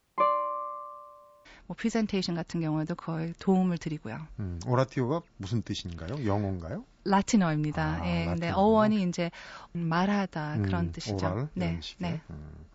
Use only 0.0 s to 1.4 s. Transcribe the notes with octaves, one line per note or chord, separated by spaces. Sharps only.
D5 C6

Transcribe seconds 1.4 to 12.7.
뭐 프레젠테이션 같은 경우에도 거의 도움을 드리고요. 음. 오라티오가 무슨 뜻인가요? 영어인가요? 라틴어입니다. 아, 예, 근데 어원이 이제 말하다 그런 음, 뜻이죠. oral, 네, 네. 음,